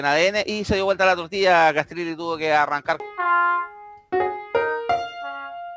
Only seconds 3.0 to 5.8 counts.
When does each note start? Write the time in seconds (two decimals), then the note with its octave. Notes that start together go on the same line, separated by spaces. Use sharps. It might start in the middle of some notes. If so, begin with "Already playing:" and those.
Already playing: G#4
3.18 F4
4.12 F#4
4.20 G#4
4.55 D#4 A#4
4.89 F5
5.23 C#4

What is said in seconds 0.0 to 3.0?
en ADN y se dio vuelta la tortilla, Castrilli tuvo que arrancar